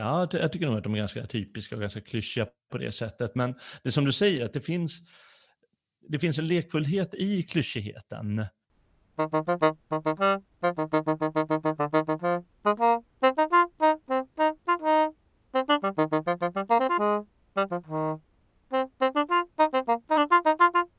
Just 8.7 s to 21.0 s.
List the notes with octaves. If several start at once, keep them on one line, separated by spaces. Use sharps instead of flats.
D#3
D#3
F3
D#3
D#3
D#3
G3
F3
D#3
D#3
D#3
D#3
D#3
D#3
D#3
D3
D#3
D#3
F3
G#3
A#3
C4
D#4
F4
D#4
C4
D#4
F4
D#4
C4
D4
G3
D#3
D#3
F3
F3
G3
A#3
C4
F4
G#3
G3
F3
D#3
C4
C4
D4
F4
D#4
C4
A#3
D#4
D4
F4
D#4
F4
F4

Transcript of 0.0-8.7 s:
Ja, jag tycker nog att de är ganska typiska och ganska klyschiga på det sättet. Men det är som du säger, att det finns, det finns en lekfullhet i klyschigheten